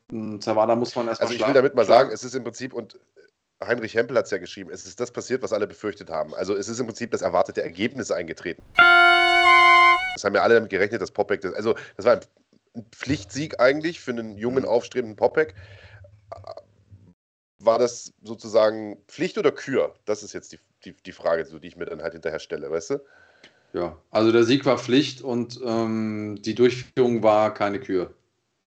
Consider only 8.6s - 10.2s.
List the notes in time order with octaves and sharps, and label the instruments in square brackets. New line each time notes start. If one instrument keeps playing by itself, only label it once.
[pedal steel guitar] F4 F5 [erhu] F#5
[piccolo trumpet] C6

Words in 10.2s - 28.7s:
Es haben ja alle damit gerechnet, dass Popek das, also das war ein Pflichtsieg eigentlich für einen jungen, mhm. aufstrebenden Popek. War das sozusagen Pflicht oder Kür? Das ist jetzt die, die, die Frage, so, die ich mir dann halt hinterher stelle, weißt du? Ja, also der Sieg war Pflicht und ähm, die Durchführung war keine Kür,